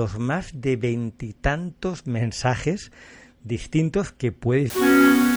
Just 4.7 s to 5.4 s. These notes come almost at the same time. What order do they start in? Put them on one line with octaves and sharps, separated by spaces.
F#4 B3 C#4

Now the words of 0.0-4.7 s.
los más de veintitantos mensajes distintos que puedes